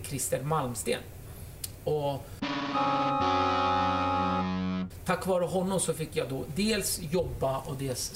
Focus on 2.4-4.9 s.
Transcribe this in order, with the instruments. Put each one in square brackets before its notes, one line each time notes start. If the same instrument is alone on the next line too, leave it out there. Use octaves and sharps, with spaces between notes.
[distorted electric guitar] C#3 D4
[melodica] C4 C#4 D#6
[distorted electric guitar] F#2 F#4